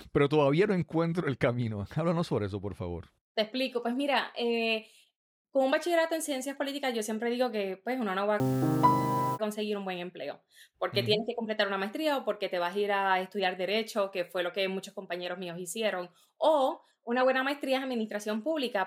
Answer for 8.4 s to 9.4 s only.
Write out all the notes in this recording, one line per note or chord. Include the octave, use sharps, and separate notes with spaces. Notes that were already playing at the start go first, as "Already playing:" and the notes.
Already playing: C3
D#3
B5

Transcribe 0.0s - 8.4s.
pero todavía no encuentro el camino. Háblanos sobre eso, por favor. Te explico. Pues mira, eh, con un bachillerato en ciencias políticas, yo siempre digo que pues uno no va a